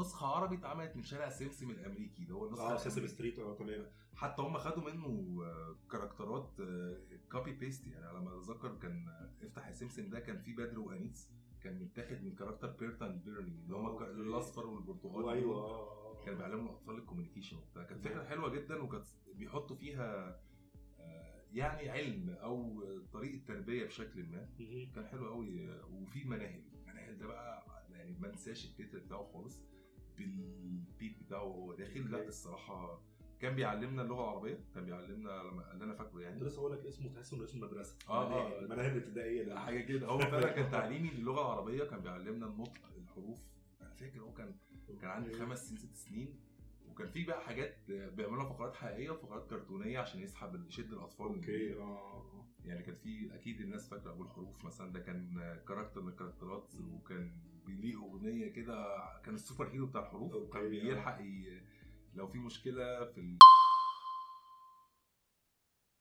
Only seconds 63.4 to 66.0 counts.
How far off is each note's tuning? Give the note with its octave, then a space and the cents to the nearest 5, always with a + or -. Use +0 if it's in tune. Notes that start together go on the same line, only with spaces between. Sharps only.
C6 -10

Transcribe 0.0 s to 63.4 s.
نسخة عربي اتعملت من شارع سمسم الأمريكي اللي هو النسخه آه الأمريكي. Street آه تمام حتى هم خدوا منه آه، character ات copy paste يعني على ما أتذكر كان آه، افتح يا سمسم ده كان فيه بدر وأنيس كان متاخد من character Bert and Ernie اللي هم. الأصفر والبرتقالي أيوه. آه. كان بيعلموا الأطفال الكوميونيكيشن وبتاع كانت فكرة حلوة جدا وكانت بيحطوا فيها آه، يعني علم أو طريقة تربية بشكل ما. كان حلو قوي وفي مناهل المناهل ده بقى يعني ما انساش التتر بتاعه خالص. بالبيت بتاعه وهو داخل. لا. الصراحة كان بيعلمنا اللغة العربية. كان بيعلمنا اللي أنا فاكره كنت يعني لسه أقول لك اسمه تحس انه اسم مدرسه المناهج- آه. المناهج الابتدائية ده حاجة كده. هو فعلا كان تعليمي للغة العربية. كان بيعلمنا النطق الحروف. أنا فاكر هو كان كان عندي خمس سنين ست سنين. وكان في بقى حاجات بيعملوها فقرات حقيقية وفقرات كرتونية عشان يسحب يشد الأطفال okay آه يعني كان في أكيد الناس فاكرة أبو الحروف مثلا ده كان character من ال character ات وكان ليه أغنية كده كان ال superhero بتاع الحروف وكان بيلحق ي... لو في مشكلة في